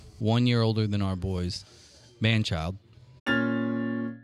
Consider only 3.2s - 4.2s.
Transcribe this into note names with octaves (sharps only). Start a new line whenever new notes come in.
A#2 C#4 F6 G#6 A6 F7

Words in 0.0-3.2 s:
one year older than our boys, man child,